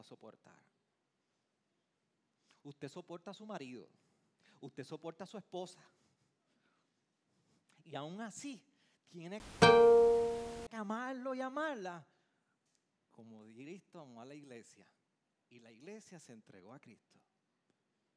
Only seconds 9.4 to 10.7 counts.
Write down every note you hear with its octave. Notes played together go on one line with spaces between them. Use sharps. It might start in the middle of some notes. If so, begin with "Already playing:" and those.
A#3 G5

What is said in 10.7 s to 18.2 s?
que amarlo y amarla como Cristo amó a la iglesia. Y la iglesia se entregó a Cristo.